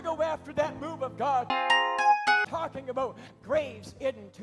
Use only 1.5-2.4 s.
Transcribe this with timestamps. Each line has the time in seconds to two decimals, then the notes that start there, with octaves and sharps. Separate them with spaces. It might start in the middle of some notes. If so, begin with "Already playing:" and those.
Already playing: C4 F4 G#4
1.70 A#5
1.98 G#5
2.27 G#4 F#5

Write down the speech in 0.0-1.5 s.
to go after that move of God,